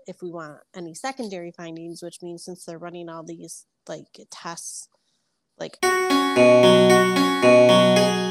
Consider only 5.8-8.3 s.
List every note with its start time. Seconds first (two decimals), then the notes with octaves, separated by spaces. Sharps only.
5.83 F#4
6.10 C#4
6.36 B2
6.63 F#3
6.90 F#4
7.16 C#4
7.43 B2
7.69 F#3
7.96 G#4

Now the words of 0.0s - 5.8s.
if we want any secondary findings, which means since they're running all these like tests like